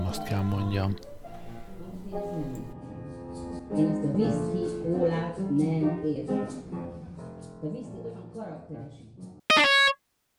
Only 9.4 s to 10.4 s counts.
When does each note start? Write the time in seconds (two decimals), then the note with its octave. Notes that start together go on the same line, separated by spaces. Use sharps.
9.51 D#5
9.57 D4
9.64 C#5